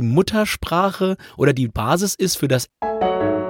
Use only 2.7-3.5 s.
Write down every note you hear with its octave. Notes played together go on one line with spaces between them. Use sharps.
A3 E5 G#5
F#3 D#5 F#5
G#2 C#5 E5